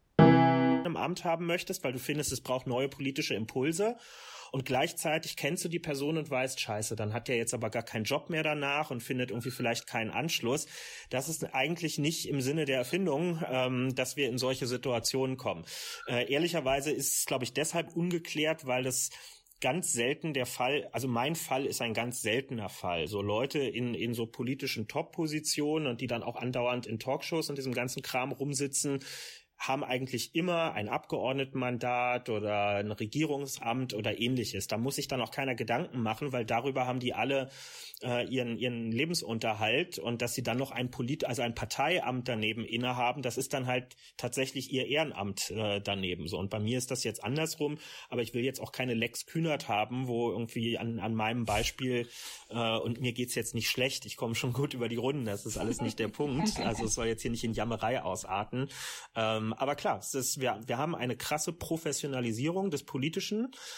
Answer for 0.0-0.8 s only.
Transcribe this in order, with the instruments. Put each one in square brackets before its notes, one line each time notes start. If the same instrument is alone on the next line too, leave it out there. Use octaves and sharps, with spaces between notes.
[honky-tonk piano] C3 E3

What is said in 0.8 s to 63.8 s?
einem Amt haben möchtest, weil du findest, es braucht neue politische Impulse und gleichzeitig kennst du die Person und weißt, scheiße, dann hat der jetzt aber gar keinen Job mehr danach und findet irgendwie vielleicht keinen Anschluss. Das ist eigentlich nicht im Sinne der Erfindung, ähm, dass wir in solche Situationen kommen. Äh, ehrlicherweise ist es, glaube ich, deshalb ungeklärt, weil das ganz selten der Fall, also mein Fall ist ein ganz seltener Fall. So Leute in, in so politischen Top-Positionen und die dann auch andauernd in Talkshows und diesem ganzen Kram rumsitzen, haben eigentlich immer ein Abgeordnetenmandat oder ein Regierungsamt oder ähnliches. Da muss sich dann auch keiner Gedanken machen, weil darüber haben die alle äh, ihren, ihren Lebensunterhalt und dass sie dann noch ein Polit, also ein Parteiamt daneben innehaben, das ist dann halt tatsächlich ihr Ehrenamt äh, daneben. So und bei mir ist das jetzt andersrum, aber ich will jetzt auch keine Lex Kühnert haben, wo irgendwie an, an meinem Beispiel äh, und mir geht's jetzt nicht schlecht, ich komme schon gut über die Runden, das ist alles nicht der Punkt. Also es soll jetzt hier nicht in Jammerei ausarten. Ähm, aber klar, ist, wir, wir haben eine krasse Professionalisierung des Politischen